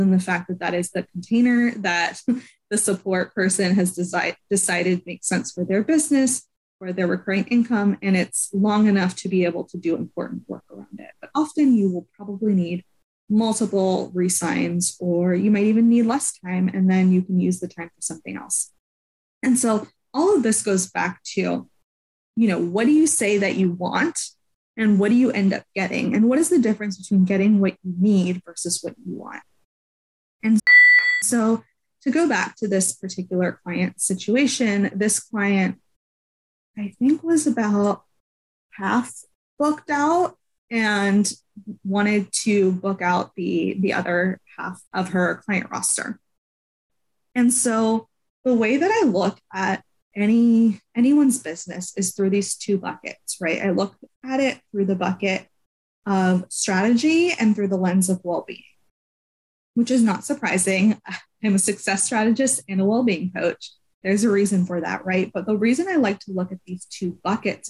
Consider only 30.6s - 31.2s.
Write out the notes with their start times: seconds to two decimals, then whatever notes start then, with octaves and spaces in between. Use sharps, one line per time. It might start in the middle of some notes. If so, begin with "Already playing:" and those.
30.67 B6
30.99 B6